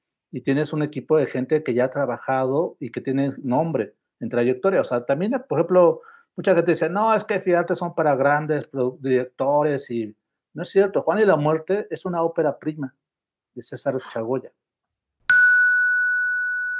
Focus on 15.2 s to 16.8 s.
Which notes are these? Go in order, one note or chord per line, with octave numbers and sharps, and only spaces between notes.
F#6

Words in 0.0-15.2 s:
y tienes un equipo de gente que ya ha trabajado y que tiene nombre en trayectoria. O sea, también, por ejemplo, mucha gente dice, no, es que FIARTES son para grandes directores y no es cierto. Juan y la muerte es una ópera prima de César Chagoya.